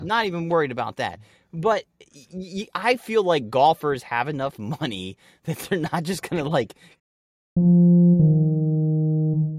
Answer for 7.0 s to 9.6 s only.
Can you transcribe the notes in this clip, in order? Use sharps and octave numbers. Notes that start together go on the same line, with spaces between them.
F3
D#3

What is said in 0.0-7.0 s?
Not even worried about that. But y- I feel like golfers have enough money that they're not just going to like